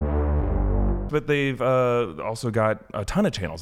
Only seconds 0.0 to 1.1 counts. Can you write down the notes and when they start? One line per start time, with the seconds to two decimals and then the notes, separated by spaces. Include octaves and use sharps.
0.01 D2
0.41 G1